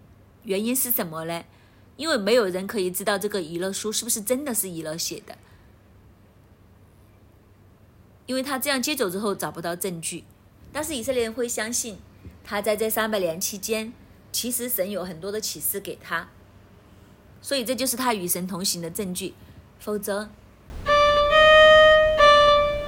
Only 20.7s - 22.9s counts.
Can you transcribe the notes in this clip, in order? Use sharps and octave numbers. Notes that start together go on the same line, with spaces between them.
D5
D#5
D5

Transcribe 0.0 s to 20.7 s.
原因是什么呢？因为没有人可以知道这个《以乐书》是不是真的是以乐写的，因为他这样接走之后找不到证据。但是以色列人会相信，他在这三百年期间，其实神有很多的启示给他，所以这就是他与神同行的证据。否则。